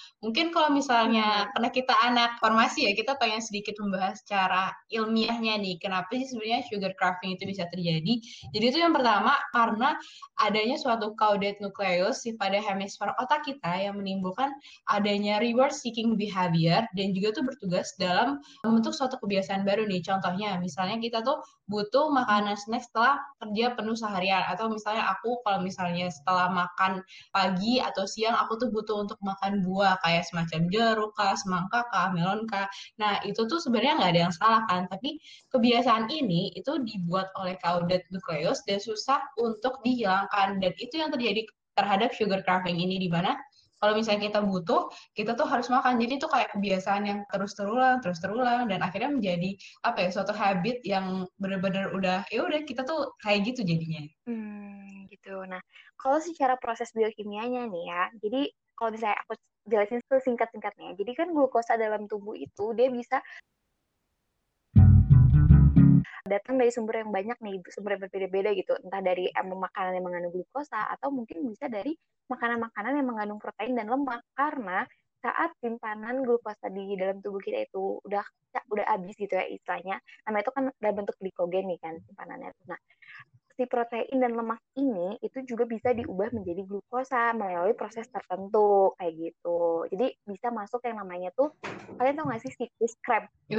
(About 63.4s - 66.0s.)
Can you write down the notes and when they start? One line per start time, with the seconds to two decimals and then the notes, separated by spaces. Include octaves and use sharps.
64.76 A1 F#2 C3 G#3
65.10 D#1 B2 D3
65.30 D#1 D3
65.49 C#2 C#3 E3 G#3
65.76 C#3 F3 G#3 C#4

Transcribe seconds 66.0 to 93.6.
datang dari sumber yang banyak nih, sumber yang berbeda-beda gitu. Entah dari emang makanan yang mengandung glukosa atau mungkin bisa dari makanan-makanan yang mengandung protein dan lemak karena saat simpanan glukosa di dalam tubuh kita itu udah udah habis gitu ya istilahnya. Namanya itu kan dalam bentuk glikogen nih kan simpanannya. Nah, si protein dan lemak ini itu juga bisa diubah menjadi glukosa melalui proses tertentu kayak gitu. Jadi bisa masuk yang namanya tuh kalian tau gak sih siklus Krebs?